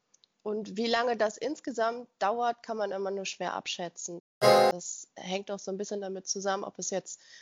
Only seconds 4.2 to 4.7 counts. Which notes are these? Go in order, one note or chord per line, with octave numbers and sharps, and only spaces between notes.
B2 G#3 C4 F4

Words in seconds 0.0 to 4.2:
Und wie lange das insgesamt dauert, kann man immer nur schwer abschätzen.